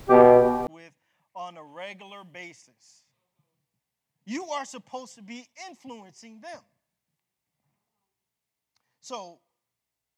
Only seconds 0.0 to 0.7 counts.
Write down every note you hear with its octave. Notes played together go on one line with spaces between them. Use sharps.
B2 G4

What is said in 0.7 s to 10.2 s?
with on a regular basis. You are supposed to be influencing them. So,